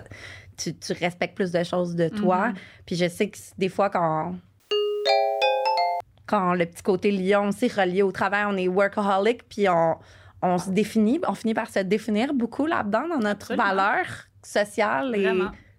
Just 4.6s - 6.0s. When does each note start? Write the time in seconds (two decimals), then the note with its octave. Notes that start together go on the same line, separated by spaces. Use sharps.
4.71 G#4
5.06 C#5 E5 G5
5.42 C5 G#5
5.66 A5
5.77 F5